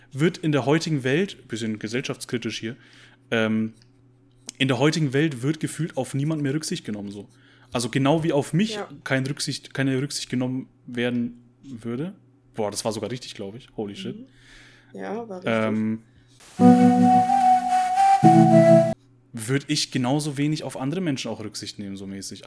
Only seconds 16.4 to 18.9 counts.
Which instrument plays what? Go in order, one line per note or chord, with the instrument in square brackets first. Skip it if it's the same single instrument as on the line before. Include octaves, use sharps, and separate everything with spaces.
[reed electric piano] A2 F#3 B3 [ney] F#5
[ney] F#5
G5
F#5
F#5
G5
[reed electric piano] C3 E3 A3 E4 [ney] F#5
[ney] E5